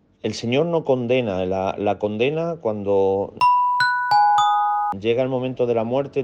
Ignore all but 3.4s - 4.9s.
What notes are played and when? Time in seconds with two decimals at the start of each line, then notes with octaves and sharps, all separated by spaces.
3.41 B5
3.80 F#6
4.11 G#5
4.38 D#6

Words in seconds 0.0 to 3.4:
el Señor no condena, la, la condena cuando